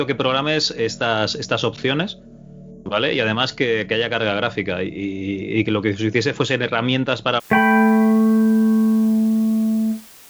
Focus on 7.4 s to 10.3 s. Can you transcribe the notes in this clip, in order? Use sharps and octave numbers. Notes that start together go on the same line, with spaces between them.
A3 G5 B5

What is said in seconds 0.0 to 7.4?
que programes estas, estas opciones ¿vale? Y además que, haya carga gráfica y, que lo que os hiciese fuesen herramientas para